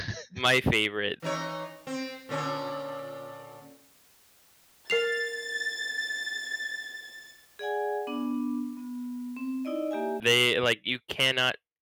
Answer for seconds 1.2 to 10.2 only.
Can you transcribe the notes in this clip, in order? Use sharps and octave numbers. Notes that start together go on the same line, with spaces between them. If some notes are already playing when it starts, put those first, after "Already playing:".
E3 D#4 C#5
C4
A#2 D3 C#4
A#4 A6 C7 F7
G#4 D5 F#5 G#5
B3 D4
B3
C4
D#4 E4 D5 D#5
A#3 G4 E5 G#5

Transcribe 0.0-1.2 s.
my favorite.